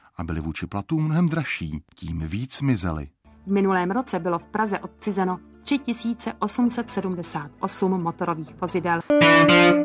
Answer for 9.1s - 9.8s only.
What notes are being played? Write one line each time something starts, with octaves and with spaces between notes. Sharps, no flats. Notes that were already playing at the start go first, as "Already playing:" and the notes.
Already playing: D4
E3
F3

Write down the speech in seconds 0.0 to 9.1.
a byly vůči platům mnohem dražší, tím víc mizely. V minulém roce bylo v Praze odcizeno 3878 motorových vozidel.